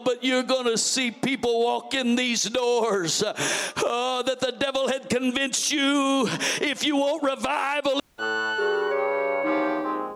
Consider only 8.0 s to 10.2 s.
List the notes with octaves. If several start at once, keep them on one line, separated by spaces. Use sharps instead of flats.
A2 A4 F#6
G2 F#4 G#4
G4 C#5
G#1 E2 F3 D#4 G4
A#1 G#3 C4